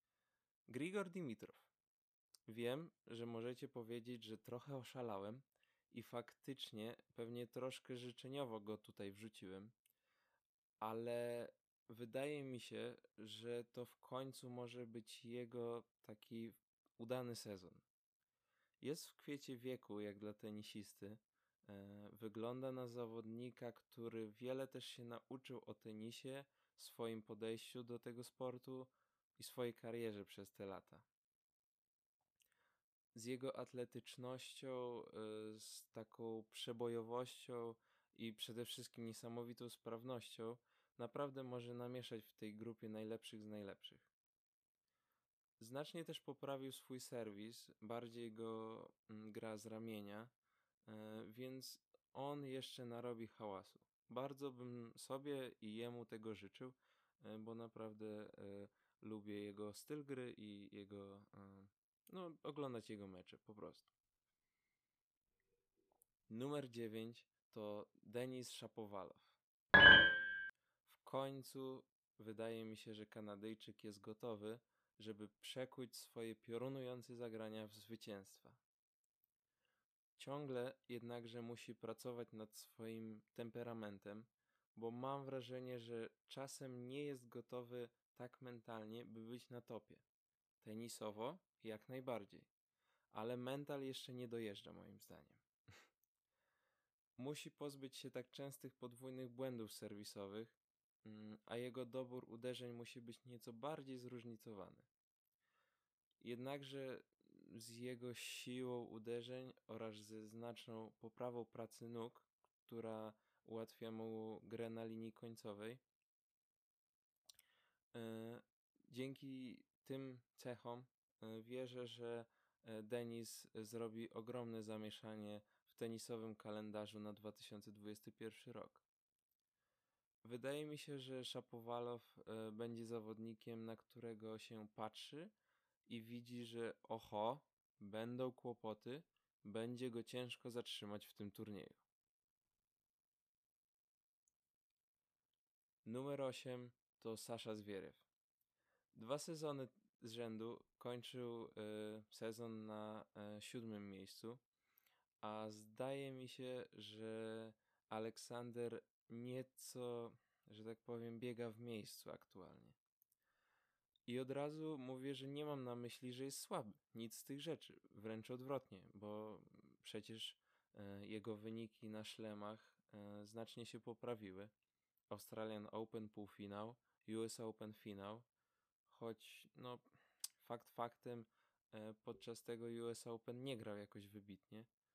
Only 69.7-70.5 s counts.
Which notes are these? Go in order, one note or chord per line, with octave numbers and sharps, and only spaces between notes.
G#6
F#7
G6
G7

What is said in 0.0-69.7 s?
Grigor Dimitrov. Wiem, że możecie powiedzieć, że trochę oszalałem i faktycznie pewnie troszkę życzeniowo go tutaj wrzuciłem, ale wydaje mi się, że to w końcu może być jego taki udany sezon. Jest w kwiecie wieku, jak dla tenisisty. E, wygląda na zawodnika, który wiele też się nauczył o tenisie swoim podejściu do tego sportu i swojej karierze przez te lata. Z jego atletycznością, y, z taką przebojowością i przede wszystkim niesamowitą sprawnością, naprawdę może namieszać w tej grupie najlepszych z najlepszych. Znacznie też poprawił swój serwis, bardziej go mm, gra z ramienia, y, więc on jeszcze narobi hałasu bardzo bym sobie i jemu tego życzył, e, bo naprawdę e, lubię jego styl gry i jego, e, no, oglądać jego mecze po prostu. Numer 9 to Denis Szapowalow.